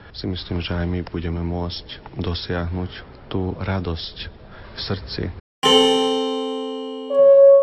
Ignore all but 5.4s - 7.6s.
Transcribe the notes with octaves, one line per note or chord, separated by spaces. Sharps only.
C4 A4
C#5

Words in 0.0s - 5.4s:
si myslím, že aj my budeme môcť dosiahnuť tú radosť v srdci,